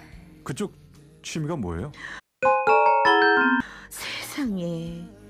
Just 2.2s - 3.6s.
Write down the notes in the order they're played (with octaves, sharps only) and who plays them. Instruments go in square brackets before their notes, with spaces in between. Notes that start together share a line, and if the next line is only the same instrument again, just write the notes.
[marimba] C5 C6 [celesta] G#5 F#6 [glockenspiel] D#7
[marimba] A4 [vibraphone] D5 A#5 [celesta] G#5 C#6 [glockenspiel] F6 E7
[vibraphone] C#5 [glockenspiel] A#5
[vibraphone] E4 G#4 F#5 [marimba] B5 [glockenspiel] A6 G7
[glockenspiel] G6
[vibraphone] B3 C4 [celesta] F6